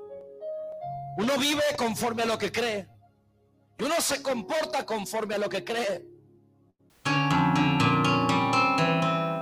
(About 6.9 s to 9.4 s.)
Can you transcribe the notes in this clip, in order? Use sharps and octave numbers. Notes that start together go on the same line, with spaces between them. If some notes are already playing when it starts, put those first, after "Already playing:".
D3 C#4 C#5
F2
D3
A#2
C#4
G3
C4
E3
C4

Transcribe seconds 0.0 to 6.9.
uno vive conforme a lo que cree. Y uno se comporta conforme a lo que cree.